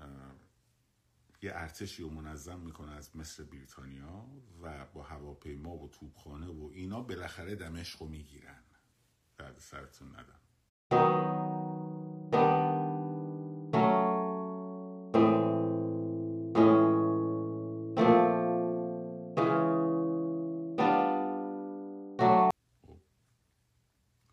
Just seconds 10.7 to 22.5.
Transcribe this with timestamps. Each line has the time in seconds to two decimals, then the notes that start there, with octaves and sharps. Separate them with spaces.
10.91 D#3 F#3 B3 D#4
12.32 D#3 G3 B3 D4
13.73 F#3 A3 C#4
15.14 A2 E3 G#3 C4
16.55 A2 E3 G#3 C#4
17.97 A#2 F3 A3 C4
19.37 C#3 E3 G#3 C#4
20.78 G3 B3 D4 F4
22.19 F#3 A3 D4 F#4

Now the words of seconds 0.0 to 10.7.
یه ارتشی رو منظم می‌کنه از مصر بریتانیا و با هواپیما و توپخانه و اینا بالاخره دمشق رو می‌گیرن. درد سرتون ندم.